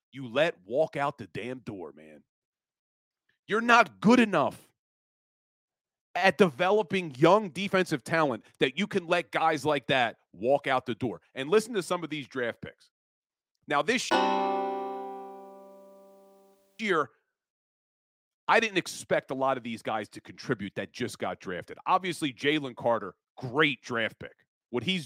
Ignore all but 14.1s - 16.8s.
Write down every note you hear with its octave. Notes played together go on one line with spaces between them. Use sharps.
G3 C4 D4 E4 F#4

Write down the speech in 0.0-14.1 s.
you let walk out the damn door, man. You're not good enough at developing young defensive talent that you can let guys like that walk out the door. And listen to some of these draft picks. Now, this